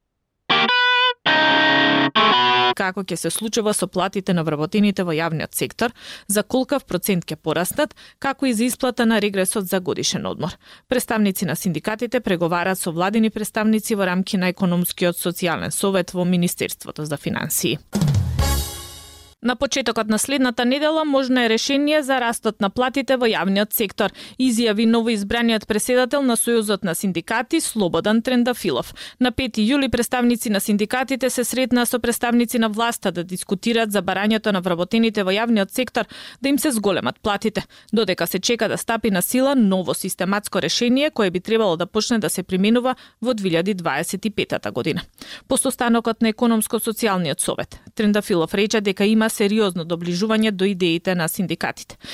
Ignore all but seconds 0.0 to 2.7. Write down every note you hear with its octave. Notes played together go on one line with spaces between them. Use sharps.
A#3 G4
B4
C#3 D#4
G#3 A3
F#4 B5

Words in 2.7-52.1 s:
како ќе се случува со платите на вработените во јавниот сектор, за колкав процент ќе пораснат, како и за исплата на регресот за годишен одмор. Представници на синдикатите преговараат со владини представници во рамки на економскиот социјален совет во Министерството за финансии. На почетокот на следната недела можно е решение за растот на платите во јавниот сектор, изјави новоизбраниот преседател на Сојузот на синдикати Слободан Трендафилов. На 5 јули представници на синдикатите се сретнаа со представници на власта да дискутираат за барањето на вработените во јавниот сектор да им се зголемат платите, додека се чека да стапи на сила ново систематско решение кое би требало да почне да се применува во 2025 година. По состанокот на економско-социјалниот совет, Трендафилов рече дека има сериозно доближување до идеите на синдикатите.